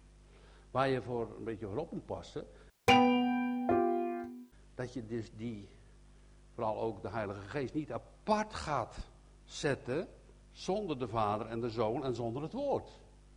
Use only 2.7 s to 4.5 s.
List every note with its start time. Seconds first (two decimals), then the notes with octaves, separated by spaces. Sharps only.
2.88 B3 G5 D7 F7
3.69 F4 G4